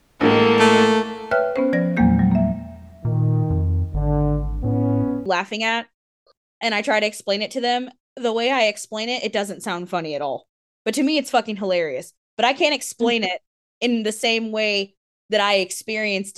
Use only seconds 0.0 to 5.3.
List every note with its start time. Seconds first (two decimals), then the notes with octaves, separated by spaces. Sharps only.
0.21 A1 A2 G#3 A#3 A4
0.60 A3
1.31 B4 C#5 E5 G5 F6 F#6
1.56 B3 C#4 C5
1.73 F3 D5 A#6
1.97 E2 A#2 F#3 G#3 A#3 G6
2.19 F#3 G3
2.31 A#3 E5
3.05 A#2 D#3
3.50 F2
3.94 G#1 D3
4.64 A2 B3 C#4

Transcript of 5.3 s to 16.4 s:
laughing at? And I try to explain it to them. The way I explain it, it doesn't sound funny at all. But to me, it's fucking hilarious. But I can't explain it in the same way that I experienced